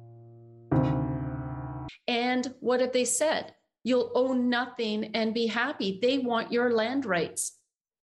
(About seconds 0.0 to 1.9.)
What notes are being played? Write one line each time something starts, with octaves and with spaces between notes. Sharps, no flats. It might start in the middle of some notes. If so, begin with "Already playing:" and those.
Already playing: A#2
D2 C3 D#3